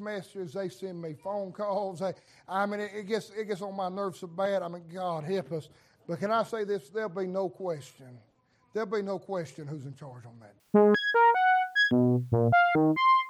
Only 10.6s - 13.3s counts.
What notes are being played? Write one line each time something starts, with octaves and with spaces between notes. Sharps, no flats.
G#3
G#6
A#4
F#5
G#6
B2
A#2
F5
D#3
C6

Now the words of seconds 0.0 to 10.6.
messages, they send me phone calls. They, I mean, it, it, gets, it gets on my nerves so bad. I mean, God help us. But can I say this? There'll be no question. There'll be no question who's in charge on that